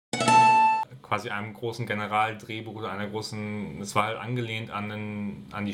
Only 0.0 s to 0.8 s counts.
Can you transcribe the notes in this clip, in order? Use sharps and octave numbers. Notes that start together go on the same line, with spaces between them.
F#5
E5
A5